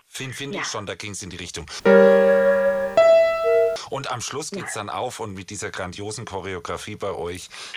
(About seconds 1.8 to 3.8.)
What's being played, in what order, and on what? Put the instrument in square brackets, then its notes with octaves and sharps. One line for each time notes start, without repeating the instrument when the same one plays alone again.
[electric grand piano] G3 A#4 [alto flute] C#5
[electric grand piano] E5
[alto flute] A#4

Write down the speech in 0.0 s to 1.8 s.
Finde find ja. ich schon, da ging es in die Richtung.